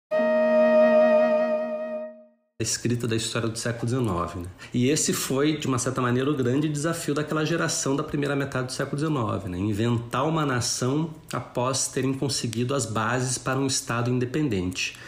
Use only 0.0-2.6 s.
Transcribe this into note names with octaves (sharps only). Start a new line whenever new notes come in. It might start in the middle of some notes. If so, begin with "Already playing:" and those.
A#3 D#5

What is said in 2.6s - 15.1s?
escrita da história do século XIX. Né? E esse foi, de uma certa maneira, o grande desafio daquela geração da primeira metade do século XIX, né? inventar uma nação após terem conseguido as bases para um Estado independente.